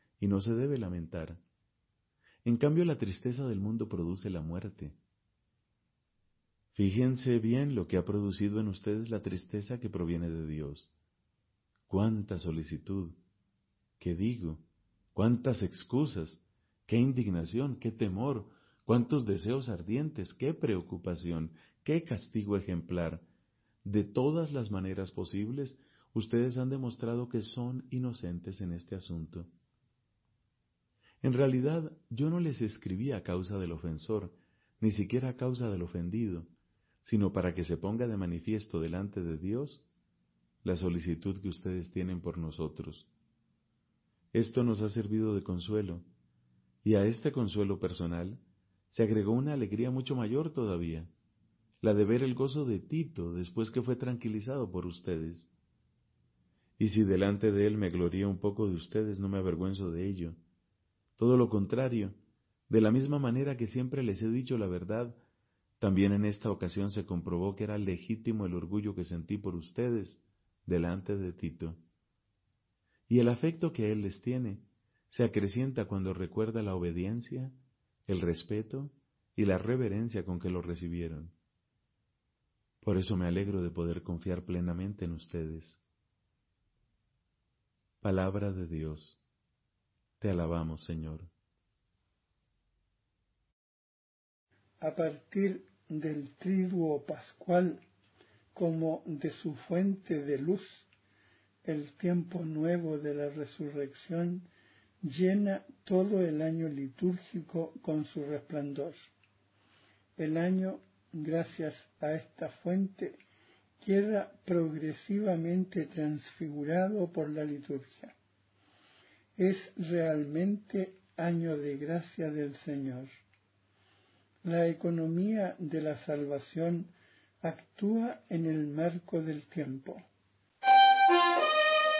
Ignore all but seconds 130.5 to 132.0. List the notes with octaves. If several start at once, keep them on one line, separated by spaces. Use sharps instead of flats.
G5
F4
D#5